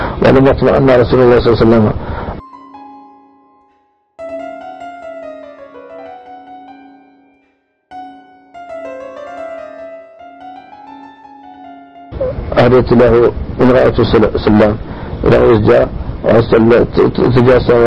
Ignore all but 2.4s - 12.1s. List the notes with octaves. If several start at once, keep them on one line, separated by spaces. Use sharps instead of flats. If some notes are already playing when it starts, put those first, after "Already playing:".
Already playing: C6
B5
G#5
E5
E5
F5
F#5
F5
E5
D#5
D5
C#5
B4
E5
G5
F#5
F#5
F#5
G5
F#5
F5
E5
C5
C#5
D5
F5
E5
D#5
E5
F5
F#5
G5
G#5
A5
A5
G#5
F#5
F#5
F5
F5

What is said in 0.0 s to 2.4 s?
ولم يطمع أن رسول الله صلى الله عليه وسلم